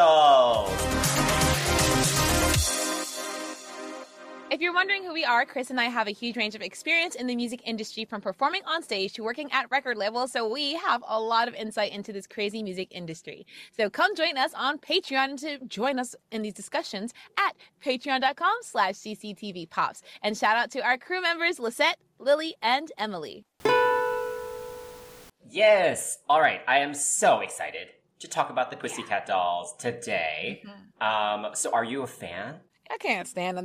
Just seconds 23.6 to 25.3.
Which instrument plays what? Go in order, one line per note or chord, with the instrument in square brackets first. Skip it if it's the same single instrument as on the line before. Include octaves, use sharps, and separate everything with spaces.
[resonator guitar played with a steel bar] A4 B4